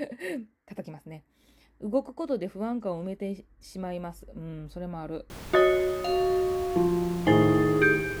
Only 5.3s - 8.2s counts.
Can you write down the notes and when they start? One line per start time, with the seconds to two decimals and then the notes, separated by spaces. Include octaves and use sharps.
5.53 F#4 C#5 D#5 D#6 A6
6.04 F#4 F5
6.76 F3
7.27 A2 D#3 G#4 C5 G#5 A6
7.82 G4 G6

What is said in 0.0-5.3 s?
叩きますね。動くことで不安感を埋めてしまいます。うん、それもある。